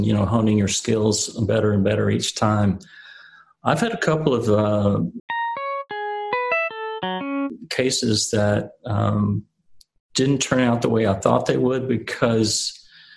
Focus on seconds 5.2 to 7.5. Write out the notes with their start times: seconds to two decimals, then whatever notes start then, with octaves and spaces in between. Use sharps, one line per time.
5.30 A#5
5.57 C#5
5.91 G#4
6.33 B4
6.52 E5
6.71 A4
7.03 F#3
7.21 C#4